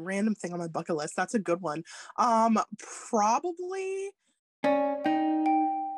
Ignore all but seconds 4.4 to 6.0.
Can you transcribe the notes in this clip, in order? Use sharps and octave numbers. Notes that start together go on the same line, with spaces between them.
C#4 D5
D#4 G5
G5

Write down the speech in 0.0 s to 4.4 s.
random thing on my bucket list. That's a good one. Um, probably